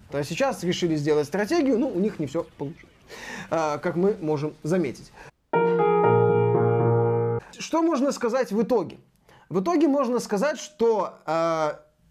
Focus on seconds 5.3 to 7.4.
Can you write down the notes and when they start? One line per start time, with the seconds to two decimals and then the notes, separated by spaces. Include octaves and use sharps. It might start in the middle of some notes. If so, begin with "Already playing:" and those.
5.53 F3 A#4
5.79 F3 G#4
6.03 A#2 A#4
6.29 A#2
6.54 A#2
6.80 A#2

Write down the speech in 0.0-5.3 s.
То есть сейчас решили сделать стратегию, но у них не все получилось. А, как мы можем заметить.